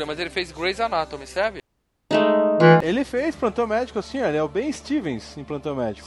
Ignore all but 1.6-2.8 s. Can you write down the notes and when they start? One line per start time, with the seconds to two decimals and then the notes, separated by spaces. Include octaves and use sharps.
2.11 G#3 A3 D#4
2.60 E3 F4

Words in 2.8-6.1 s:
Ele fez plantão médico assim, ó. Ele é o Ben Stevens em plantão médico.